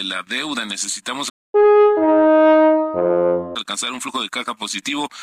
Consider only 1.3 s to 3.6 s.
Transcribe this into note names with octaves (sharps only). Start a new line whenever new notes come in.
G#4
D#4
F2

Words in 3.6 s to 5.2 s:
alcanzar un flujo de caja positivo